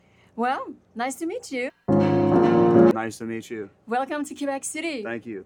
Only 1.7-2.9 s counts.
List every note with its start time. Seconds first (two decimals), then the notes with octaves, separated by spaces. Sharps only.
1.88 G#2 D#3 C#4 F4
2.32 A#1 A#2 A#3
2.74 A#2 G#3 C#4 F4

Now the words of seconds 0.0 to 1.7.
Well, nice to meet you.